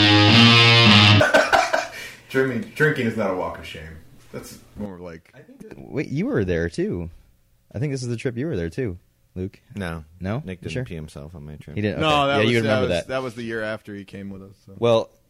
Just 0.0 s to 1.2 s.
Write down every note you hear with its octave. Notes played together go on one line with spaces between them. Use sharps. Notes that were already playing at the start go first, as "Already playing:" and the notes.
Already playing: G#2
A#2
G#2